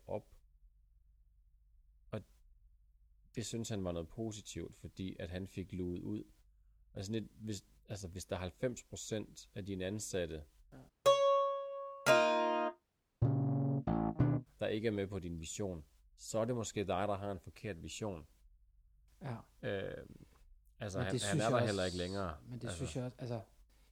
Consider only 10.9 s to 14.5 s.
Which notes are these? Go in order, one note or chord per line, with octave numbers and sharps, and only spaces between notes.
C#5
A#3 D#4 F4
A#2 C#3
A1
D2 B2 D#3 D4